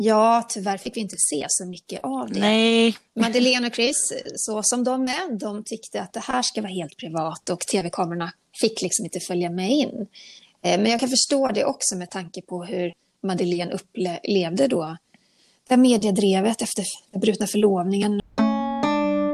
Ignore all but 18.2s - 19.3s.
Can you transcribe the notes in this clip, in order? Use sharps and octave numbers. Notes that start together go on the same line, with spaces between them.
A3 C#4
A#3
G#3 D4
G3